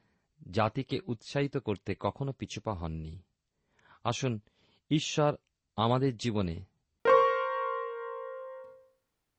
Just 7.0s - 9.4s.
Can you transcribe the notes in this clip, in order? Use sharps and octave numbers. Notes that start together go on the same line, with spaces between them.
A#4 C5 C#6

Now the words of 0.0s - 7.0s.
জাতিকে উৎসাহিত করতে কখনো পিছুপা হননি। আসুন, ঈশ্বর আমাদের জীবনে